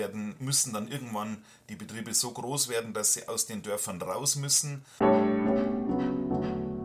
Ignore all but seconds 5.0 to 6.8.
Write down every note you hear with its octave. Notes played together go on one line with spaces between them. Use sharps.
A2 G3 D4 A4 C#5
B2 A3 C#4 G4
D2 C#3 F#3 B3
E2 D3 F#3 A3